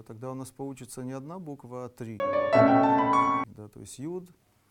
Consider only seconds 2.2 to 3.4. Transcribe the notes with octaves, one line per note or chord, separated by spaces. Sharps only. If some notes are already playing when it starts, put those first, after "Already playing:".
Already playing: G2 C#5
D5
B2 A3 C#4 E5
G5
A5
B5
C#6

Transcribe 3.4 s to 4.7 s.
Да? То есть Юд,